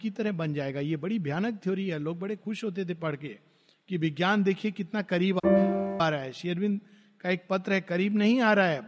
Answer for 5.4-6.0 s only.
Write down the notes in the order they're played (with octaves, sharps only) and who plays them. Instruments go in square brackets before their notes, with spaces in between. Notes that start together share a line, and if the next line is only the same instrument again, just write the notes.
[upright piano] G3 F4 D5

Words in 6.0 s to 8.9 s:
आ रहा है। शेरविंद का एक पत्र है, करीब नहीं आ रहा है।